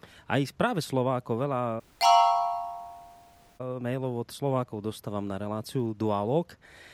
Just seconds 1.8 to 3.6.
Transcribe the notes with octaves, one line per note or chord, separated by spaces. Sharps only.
F5 G5 A#5 B5 C#6 E6